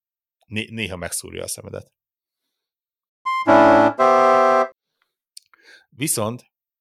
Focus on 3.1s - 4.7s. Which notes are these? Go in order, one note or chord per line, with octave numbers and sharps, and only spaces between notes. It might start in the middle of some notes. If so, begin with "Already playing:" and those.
C6
A2 C#4 D4 E4
B3 G4 C5 E5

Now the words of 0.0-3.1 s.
né, néha megszúrja a szemedet.